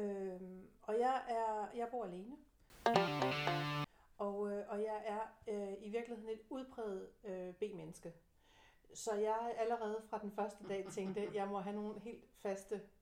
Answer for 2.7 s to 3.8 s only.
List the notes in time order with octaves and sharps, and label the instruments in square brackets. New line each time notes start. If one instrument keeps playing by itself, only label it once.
[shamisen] A#3
[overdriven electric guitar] F3 [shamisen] G3
[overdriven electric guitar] D3
[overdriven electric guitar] C3 [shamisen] G3
[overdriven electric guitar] D3
[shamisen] F3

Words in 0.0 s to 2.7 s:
Øhm, og jeg er jeg bor alene,